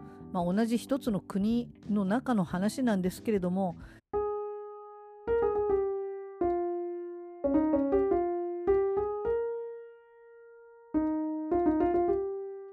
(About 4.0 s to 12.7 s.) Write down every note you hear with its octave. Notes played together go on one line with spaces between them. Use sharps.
G#4
A#4
G#4
G#4
G4
F4
C#4
D#4
C#4
G4
F4
G4
G#4
A#4
D#4
F4
D#4
F4
F4
G4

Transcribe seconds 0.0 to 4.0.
まあ、同じ一つの国の中の話なんですけれども、